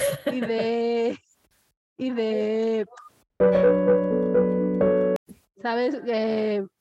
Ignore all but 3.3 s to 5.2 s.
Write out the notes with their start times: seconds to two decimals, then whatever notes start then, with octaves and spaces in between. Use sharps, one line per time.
3.40 F#3 B4 D5
3.55 C#5
3.63 D4 B4
3.87 F#3 B4
4.11 B3 A4
4.34 F#3 B4
4.58 D4
4.81 F#3 A4 C#5